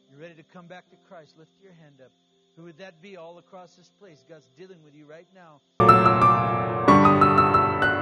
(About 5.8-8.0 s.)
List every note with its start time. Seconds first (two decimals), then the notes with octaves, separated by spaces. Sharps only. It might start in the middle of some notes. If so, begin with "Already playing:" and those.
Already playing: A#2 F#3 A3 D6
5.89 E6
6.06 E6
6.22 D6
6.88 G2 D3 G3 C#6
7.05 D#6
7.21 E6
7.38 E6
7.54 E6
7.82 F#6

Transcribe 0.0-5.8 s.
you're ready to come back to Christ. Lift your hand up. Who would that be all across this place? God's dealing with you right now.